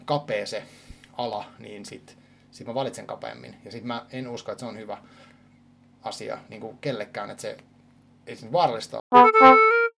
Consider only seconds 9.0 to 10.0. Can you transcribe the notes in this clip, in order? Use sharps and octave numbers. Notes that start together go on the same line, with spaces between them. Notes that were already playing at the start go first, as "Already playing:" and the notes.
B3 G#4
A4
A4
C4
A#4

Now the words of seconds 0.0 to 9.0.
kapea se ala, niin sitten sit mä valitsen kapeammin. Ja sitten mä en usko, että se on hyvä asia niin kuin kellekään, että se ei se vaarallista